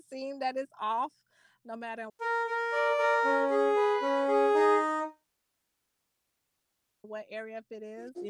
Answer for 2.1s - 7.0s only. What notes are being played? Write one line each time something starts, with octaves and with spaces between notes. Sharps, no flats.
A#4
A#4
D5
A#4
C#4
G#4
B4
C#4
G#4
D#4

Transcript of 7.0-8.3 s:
what area if it is, you